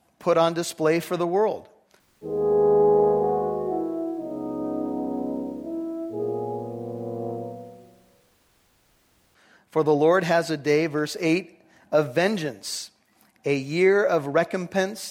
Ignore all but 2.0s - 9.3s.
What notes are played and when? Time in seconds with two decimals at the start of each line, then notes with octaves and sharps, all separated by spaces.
2.23 D#2 D#3 G#3 B3 G#4
3.20 F#4
3.69 E4
4.17 C#2 C#3 F#3 B3 D#4
5.14 D#4
5.62 E4
6.11 A#2 F#3 B3 G#4